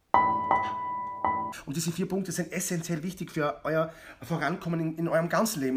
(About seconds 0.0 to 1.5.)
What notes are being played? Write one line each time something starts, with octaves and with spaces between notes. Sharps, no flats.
B5
B5
B5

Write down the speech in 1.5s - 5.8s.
Und diese vier Punkte sind essentiell wichtig für euer Vorankommen in, in eurem ganzen Leben,